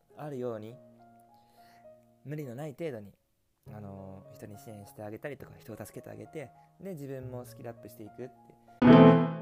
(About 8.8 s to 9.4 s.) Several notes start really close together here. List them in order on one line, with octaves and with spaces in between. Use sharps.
B3 B2 E3 A3 C4